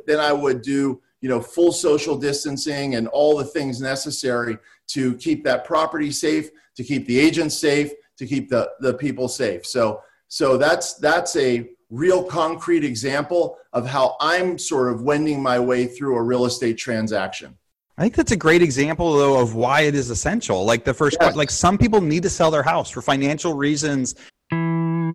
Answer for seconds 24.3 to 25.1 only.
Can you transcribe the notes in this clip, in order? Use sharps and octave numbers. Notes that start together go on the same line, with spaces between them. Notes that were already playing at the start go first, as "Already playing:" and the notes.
E3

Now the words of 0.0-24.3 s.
then I would do you know full social distancing and all the things necessary to keep that property safe, to keep the agents safe, to keep the the people safe. So so that's that's a real concrete example of how I'm sort of wending my way through a real estate transaction. I think that's a great example though of why it is essential. Like the first yes. like some people need to sell their house for financial reasons.